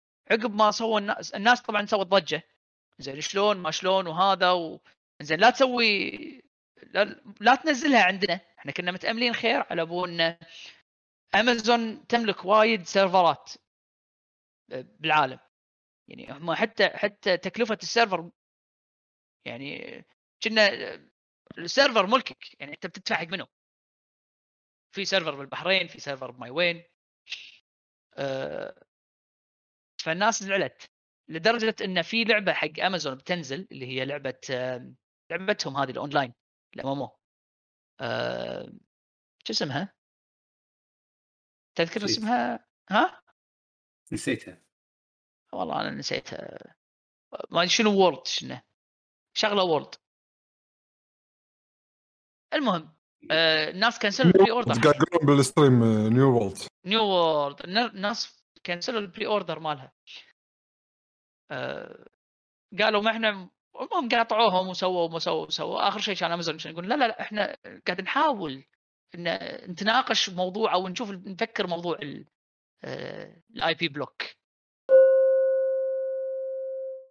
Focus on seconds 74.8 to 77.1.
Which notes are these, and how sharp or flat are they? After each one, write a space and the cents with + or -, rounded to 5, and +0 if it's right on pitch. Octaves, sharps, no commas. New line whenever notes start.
C5 +20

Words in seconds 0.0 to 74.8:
عقب ما سووا الناس الناس طبعا سوت ضجة. زين شلون؟ ما شلون؟ وهذا و... زين لا تسوي لا, لا تنزلها عندنا. إحنا كنا متأملين خير على ابو ان امازون تملك وايد server ات. بالعالم يعني هم حتى حتى تكلفة ال server يعني كنا ال server ملكك يعني أنت بتدفع حق منه في server بالبحرين في server بماي وين آه، فالناس زعلت لدرجة إن في لعبة حق أمازون بتنزل اللي هي لعبة آه، لعبتهم هذه ال online ال MM شو اسمها؟ تذكر. اسمها؟ ها؟ نسيتها. والله أنا نسيتها. ما أدري شنو World شنو. شغلة World المهم آه الناس كنسلوا ال pre-order قاعد يقولون بالستريم نيو وولد نيو وورد الناس كنسلوا ال pre-order مالها. آه قالوا ما إحنا المهم قاطعوهم وسووا وما سووا وسووا. آخر شيء كان امازون يقول لا لا لا إحنا قاعد نحاول إن نتناقش موضوع أو نشوف نفكر موضوع ال IP block